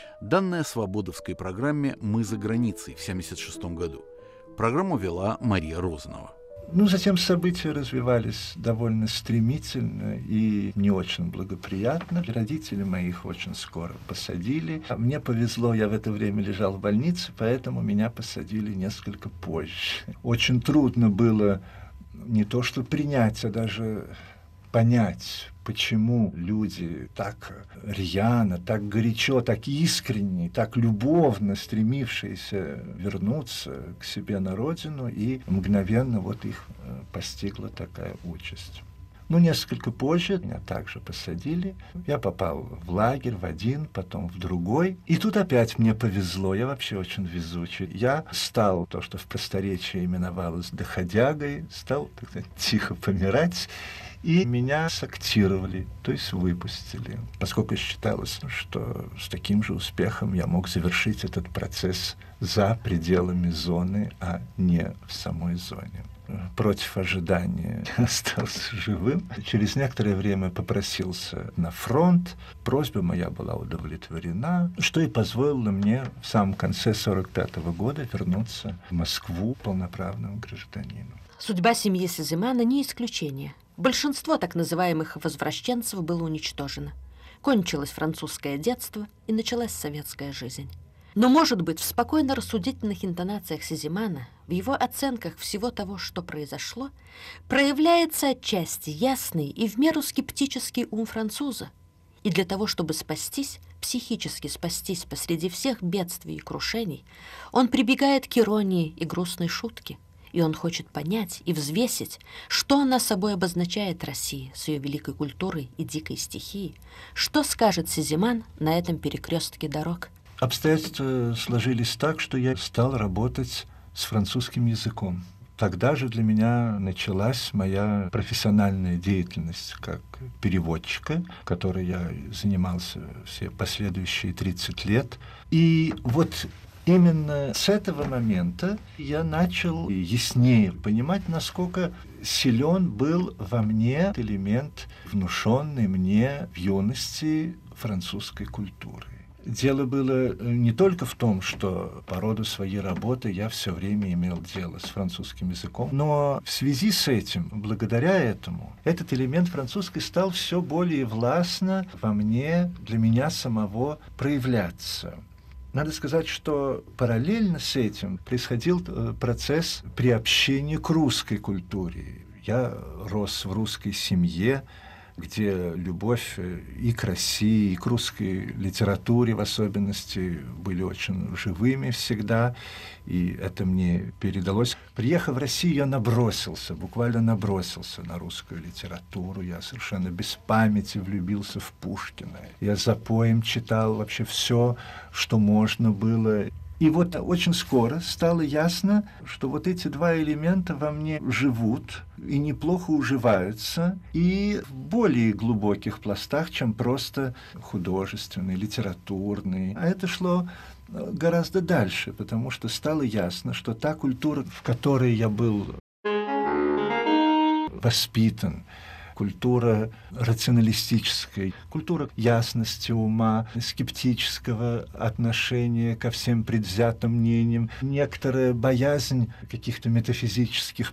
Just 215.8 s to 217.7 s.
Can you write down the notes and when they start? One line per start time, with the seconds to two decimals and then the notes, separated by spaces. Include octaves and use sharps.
216.05 G#3
216.27 C#4
216.44 D2
216.77 G#3
216.89 A#3
217.06 D#4